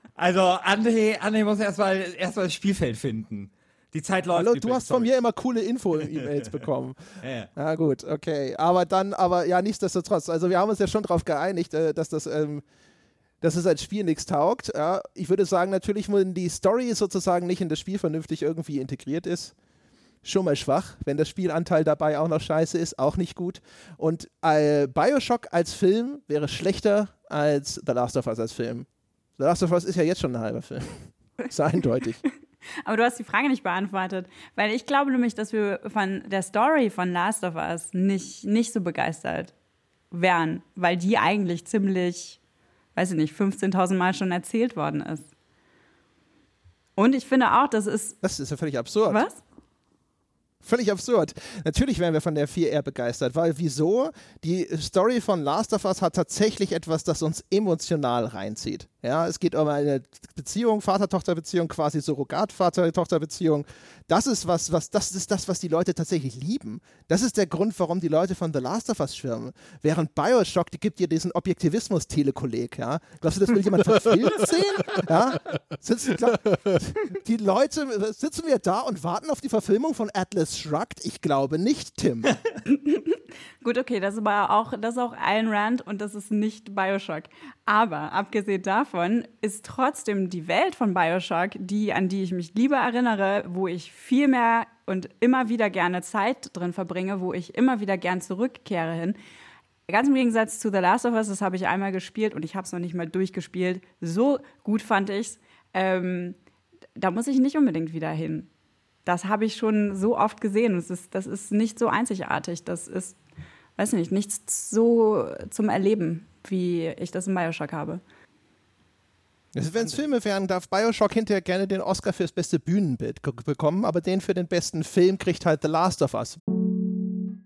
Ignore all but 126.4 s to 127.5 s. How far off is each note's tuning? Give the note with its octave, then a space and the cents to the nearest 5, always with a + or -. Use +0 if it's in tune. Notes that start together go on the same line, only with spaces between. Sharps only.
F#3 +0 A3 +5